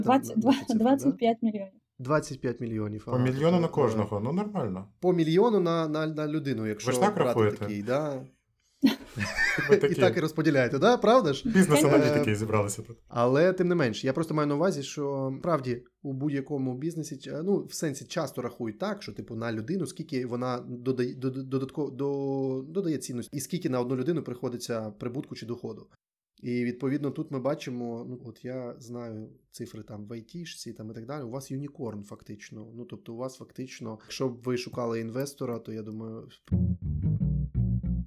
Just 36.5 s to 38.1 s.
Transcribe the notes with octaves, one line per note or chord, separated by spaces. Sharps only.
F2 A#2 F3 F#3
F#1 D2
A1 G#2 C3 D#3
B1 D3 F#3
B1 A#2 F#3
B1 F3